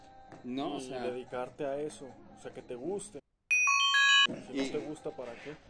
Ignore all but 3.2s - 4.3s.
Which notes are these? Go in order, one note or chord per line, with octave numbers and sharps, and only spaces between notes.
D#7
C#6
G7
G#6
F#7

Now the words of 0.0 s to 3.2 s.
¿No? o sea, dedicarte a eso. O sea, que te guste.